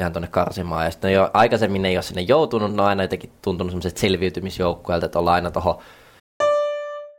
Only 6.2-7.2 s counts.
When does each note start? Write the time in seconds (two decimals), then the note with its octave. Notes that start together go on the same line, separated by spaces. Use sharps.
6.40 D5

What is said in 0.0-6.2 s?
ihan tuonne karsimaan. Ja sitten jo, aikaisemmin ne ei ole sinne joutunut, ne on aina jotenkin tuntunut semmoiset selviytymisjoukkueelta, että ollaan aina tuohon